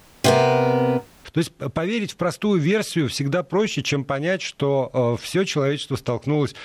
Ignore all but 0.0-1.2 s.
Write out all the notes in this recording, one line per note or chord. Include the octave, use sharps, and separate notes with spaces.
C3 B3 A#4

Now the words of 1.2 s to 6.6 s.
То есть поверить в простую версию всегда проще, чем понять, что э, все человечество столкнулось